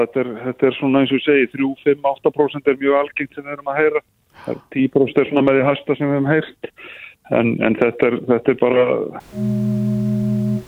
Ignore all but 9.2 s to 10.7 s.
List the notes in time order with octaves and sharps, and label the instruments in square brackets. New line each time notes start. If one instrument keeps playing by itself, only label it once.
[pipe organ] B2 G#3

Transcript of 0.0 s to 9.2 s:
Þetta er, þetta er svona eins og segi, 3, 5, 8% er mjög algengt sem við erum að heyra. Það er 10% er svona með því hæsta sem við hefum heyrt. En, en þetta, er, þetta er bara